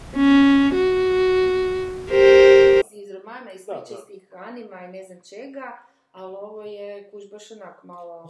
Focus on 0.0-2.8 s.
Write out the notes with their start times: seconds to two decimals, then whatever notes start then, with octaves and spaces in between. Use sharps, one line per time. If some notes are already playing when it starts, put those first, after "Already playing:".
0.16 C#4
0.75 F#4
2.10 G4 A#4 C5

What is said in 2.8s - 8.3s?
iz, iz romana, iz Da, priče, da. iz tih anima i ne znam čega, ali ovo je, kuš, baš onako malo...